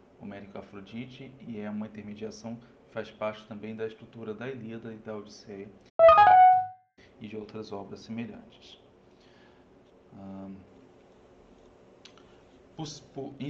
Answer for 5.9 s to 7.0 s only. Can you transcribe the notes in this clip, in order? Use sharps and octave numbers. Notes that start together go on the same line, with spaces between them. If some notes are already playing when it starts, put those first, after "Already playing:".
E5
D#6
G#5
F#5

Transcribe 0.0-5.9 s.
homérico Afrodite e é uma intermediação faz parte também da estrutura da Ilíada e da Odisseia